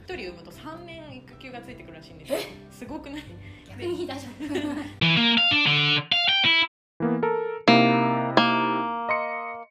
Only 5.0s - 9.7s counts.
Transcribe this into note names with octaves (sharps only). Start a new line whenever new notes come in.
E3
A#3
F5
D4
D3
F5
G5
E4
E3 A#3 B3
A4 A#4
C3 A#3 D#4 E4
A#3
D#5 C6 C#7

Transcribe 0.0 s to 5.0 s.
一人産むと3年育休がついてくるらしいんですよ。すごくない？逆に大丈夫。